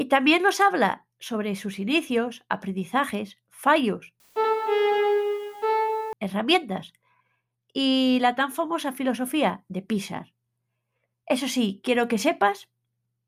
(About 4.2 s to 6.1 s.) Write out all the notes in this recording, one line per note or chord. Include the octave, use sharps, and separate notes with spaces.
A4
G#4
A4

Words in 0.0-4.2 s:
también nos habla sobre sus inicios, aprendizajes, fallos,